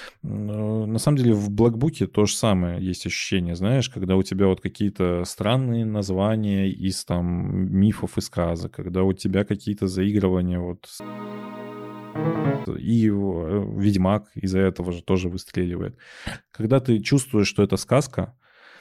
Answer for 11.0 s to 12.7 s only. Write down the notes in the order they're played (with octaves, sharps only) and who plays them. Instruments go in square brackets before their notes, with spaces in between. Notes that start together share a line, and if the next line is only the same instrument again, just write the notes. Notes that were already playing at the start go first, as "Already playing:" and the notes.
Already playing: [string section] B2 G#3 D#4
[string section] B2 A3 E4 [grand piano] D#3
[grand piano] E3
D#3
C#3